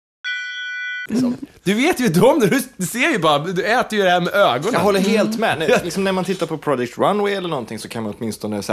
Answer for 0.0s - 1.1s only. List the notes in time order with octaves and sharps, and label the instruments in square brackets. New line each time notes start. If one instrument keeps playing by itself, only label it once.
[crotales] F#6 B6 D7 G7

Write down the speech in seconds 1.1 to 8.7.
Liksom. Du vet ju inte om det, du, ser ju bara, du äter ju det här med ögonen. Jag håller helt med. När, liksom när man tittar på Project Runway eller någonting så kan man åtminstone så